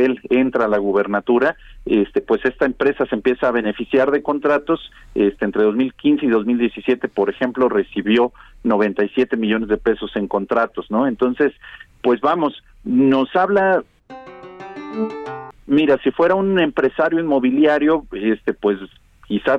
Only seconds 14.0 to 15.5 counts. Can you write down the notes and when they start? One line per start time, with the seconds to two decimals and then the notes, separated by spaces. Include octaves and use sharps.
14.10 C4
14.26 F#3
14.43 F#3
14.60 G3
14.76 D4
14.93 A3 A4
15.10 A4
15.26 C3